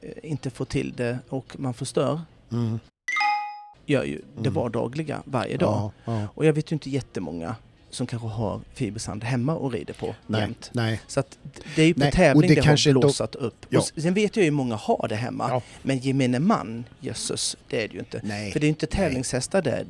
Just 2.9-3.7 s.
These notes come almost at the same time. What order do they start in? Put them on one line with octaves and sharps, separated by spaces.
B6 C7 D#6 G#5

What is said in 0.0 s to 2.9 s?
inte får till det och man förstör Mm.